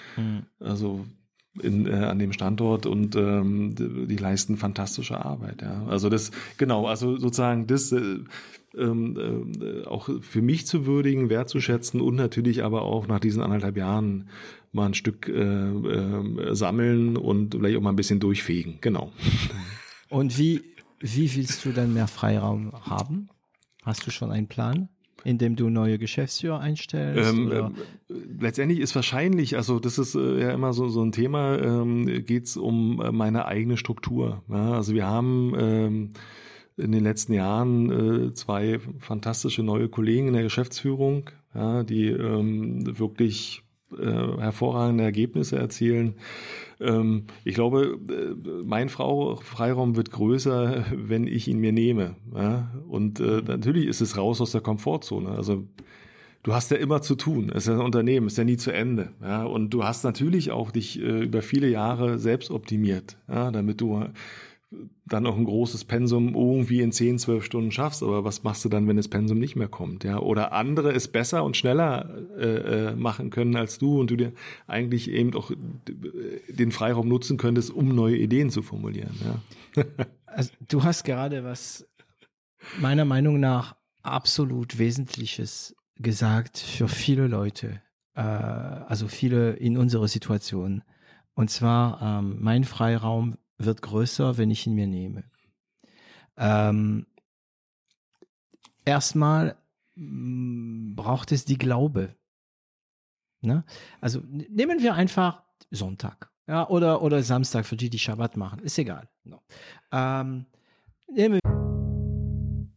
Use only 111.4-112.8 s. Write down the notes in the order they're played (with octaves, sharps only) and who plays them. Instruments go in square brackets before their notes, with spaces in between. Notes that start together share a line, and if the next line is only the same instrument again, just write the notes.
[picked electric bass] C#2 G2 C#3 G#3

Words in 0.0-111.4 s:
Mhm. Also in, äh, an dem Standort und ähm, die, die leisten fantastische Arbeit. Ja. Also das genau, also sozusagen das äh, ähm, äh, auch für mich zu würdigen, wertzuschätzen und natürlich aber auch nach diesen anderthalb Jahren mal ein Stück äh, äh, sammeln und vielleicht auch mal ein bisschen durchfegen. Genau. Und wie wie willst du dann mehr Freiraum haben? Hast du schon einen Plan? indem du neue Geschäftsführer einstellst? Ähm, oder? Äh, letztendlich ist wahrscheinlich, also das ist äh, ja immer so, so ein Thema, ähm, geht es um äh, meine eigene Struktur. Ja? Also wir haben ähm, in den letzten Jahren äh, zwei fantastische neue Kollegen in der Geschäftsführung, ja, die ähm, wirklich äh, hervorragende Ergebnisse erzielen. Ähm, ich glaube, äh, mein Frau Freiraum wird größer, wenn ich ihn mir nehme. Ja? Und äh, natürlich ist es raus aus der Komfortzone. Also du hast ja immer zu tun. Es ist ja ein Unternehmen, ist ja nie zu Ende. Ja? Und du hast natürlich auch dich äh, über viele Jahre selbst optimiert, ja? damit du dann auch ein großes Pensum irgendwie in 10, 12 Stunden schaffst, aber was machst du dann, wenn das Pensum nicht mehr kommt, ja? Oder andere es besser und schneller äh, äh, machen können als du und du dir eigentlich eben auch den Freiraum nutzen könntest, um neue Ideen zu formulieren, ja? also, du hast gerade was meiner Meinung nach absolut Wesentliches gesagt für viele Leute, äh, also viele in unserer Situation. Und zwar ähm, mein Freiraum wird größer, wenn ich ihn mir nehme. Ähm, erstmal mm, braucht es die Glaube. Ne? Also nehmen wir einfach Sonntag ja, oder, oder Samstag, für die die Schabbat machen. Ist egal. No. Ähm, nehmen